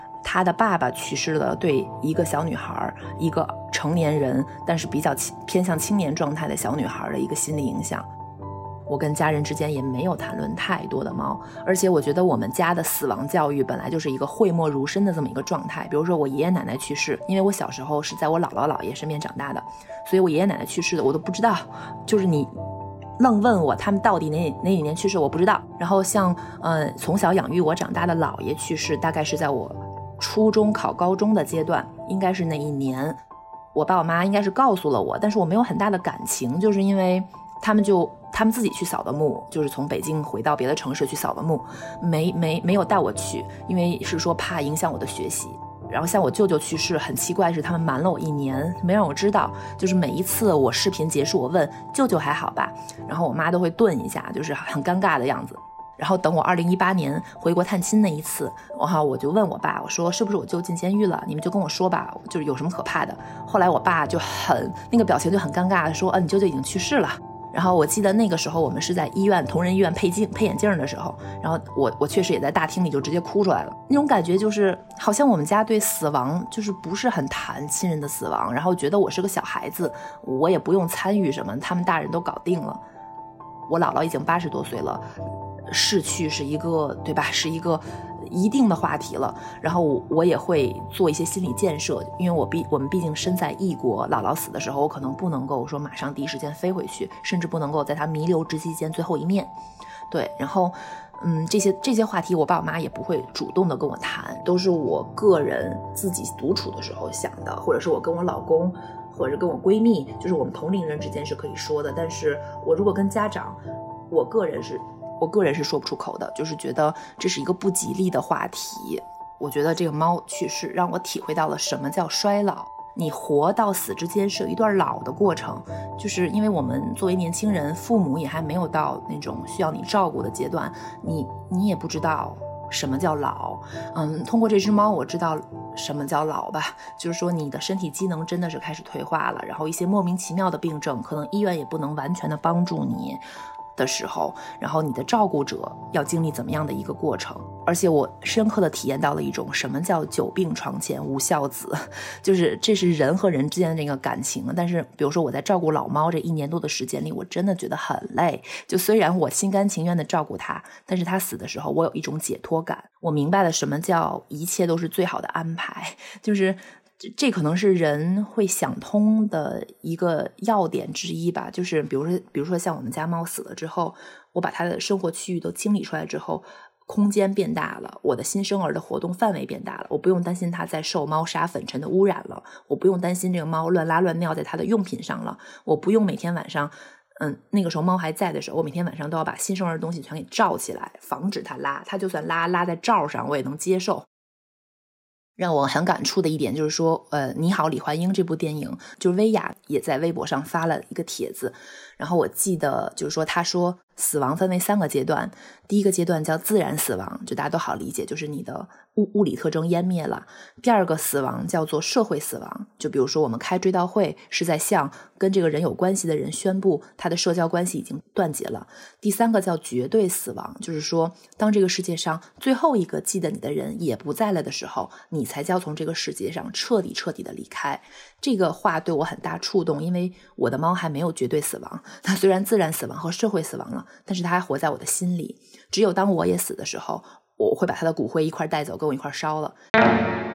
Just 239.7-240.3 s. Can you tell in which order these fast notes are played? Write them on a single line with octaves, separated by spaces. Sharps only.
A3 A#3 A#2 F#2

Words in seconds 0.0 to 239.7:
他的爸爸去世了，对一个小女孩，一个成年人，但是比较偏向青年状态的小女孩的一个心理影响。我跟家人之间也没有谈论太多的猫，而且我觉得我们家的死亡教育本来就是一个讳莫如深的这么一个状态。比如说我爷爷奶奶去世，因为我小时候是在我姥姥姥爷身边长大的，所以我爷爷奶奶去世的我都不知道。就是你愣问我他们到底哪哪几年去世，我不知道。然后像呃从小养育我长大的姥爷去世，大概是在我。初中考高中的阶段，应该是那一年，我爸我妈应该是告诉了我，但是我没有很大的感情，就是因为他们就他们自己去扫的墓，就是从北京回到别的城市去扫的墓，没没没有带我去，因为是说怕影响我的学习。然后像我舅舅去世，很奇怪是他们瞒了我一年，没让我知道。就是每一次我视频结束，我问舅舅还好吧，然后我妈都会顿一下，就是很尴尬的样子。然后等我二零一八年回国探亲那一次，我哈我就问我爸，我说是不是我舅进监狱了？你们就跟我说吧，就是有什么可怕的。后来我爸就很那个表情就很尴尬的说，嗯，你舅舅已经去世了。然后我记得那个时候我们是在医院同仁医院配镜配眼镜的时候，然后我我确实也在大厅里就直接哭出来了。那种感觉就是好像我们家对死亡就是不是很谈亲人的死亡，然后觉得我是个小孩子，我也不用参与什么，他们大人都搞定了。我姥姥已经八十多岁了。逝去是一个对吧？是一个一定的话题了。然后我我也会做一些心理建设，因为我毕我们毕竟身在异国，姥姥死的时候，我可能不能够说马上第一时间飞回去，甚至不能够在她弥留之际见最后一面。对，然后嗯，这些这些话题，我爸我妈也不会主动的跟我谈，都是我个人自己独处的时候想的，或者是我跟我老公，或者跟我闺蜜，就是我们同龄人之间是可以说的。但是我如果跟家长，我个人是。我个人是说不出口的，就是觉得这是一个不吉利的话题。我觉得这个猫去世让我体会到了什么叫衰老。你活到死之间是有一段老的过程，就是因为我们作为年轻人，父母也还没有到那种需要你照顾的阶段，你你也不知道什么叫老。嗯，通过这只猫，我知道什么叫老吧，就是说你的身体机能真的是开始退化了，然后一些莫名其妙的病症，可能医院也不能完全的帮助你。的时候，然后你的照顾者要经历怎么样的一个过程？而且我深刻的体验到了一种什么叫久病床前无孝子，就是这是人和人之间的那个感情。但是，比如说我在照顾老猫这一年多的时间里，我真的觉得很累。就虽然我心甘情愿的照顾它，但是它死的时候，我有一种解脱感。我明白了什么叫一切都是最好的安排， 就是。这可能是人会想通的一个要点之一吧，就是比如说，比如说像我们家猫死了之后，我把它的生活区域都清理出来之后，空间变大了，我的新生儿的活动范围变大了，我不用担心它在受猫砂粉尘的污染了，我不用担心这个猫乱拉乱尿在它的用品上了，我不用每天晚上，嗯，那个时候猫还在的时候，我每天晚上都要把新生儿的东西全给罩起来，防止它拉，它就算拉拉在罩上，我也能接受。让我很感触的一点就是说，呃，你好，李焕英这部电影，就是薇娅也在微博上发了一个帖子，然后我记得就是说，他说。死亡分为三个阶段，第一个阶段叫自然死亡，就大家都好理解，就是你的物物理特征湮灭了。第二个死亡叫做社会死亡，就比如说我们开追悼会是在向跟这个人有关系的人宣布他的社交关系已经断绝了。第三个叫绝对死亡，就是说当这个世界上最后一个记得你的人也不在了的时候，你才叫从这个世界上彻底彻底的离开。这个话对我很大触动，因为我的猫还没有绝对死亡，它虽然自然死亡和社会死亡了，但是它还活在我的心里。只有当我也死的时候，我会把他的骨灰一块带走，跟我一块烧了，